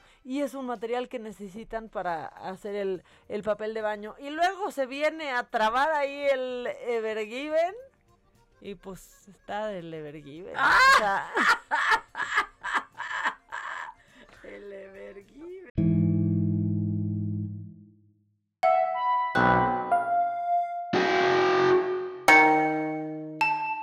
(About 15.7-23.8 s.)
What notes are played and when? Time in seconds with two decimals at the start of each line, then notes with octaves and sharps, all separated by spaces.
15.78 G#2 E3
18.63 E5 F#5
18.94 B5
19.35 B1 C4 F#6
19.92 F5
20.94 F#4 G#4
22.28 D#3 C#7
23.41 A5